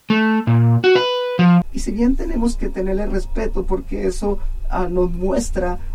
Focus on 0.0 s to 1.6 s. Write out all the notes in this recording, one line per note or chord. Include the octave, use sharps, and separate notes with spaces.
A3
A#2
F#4
B4
F3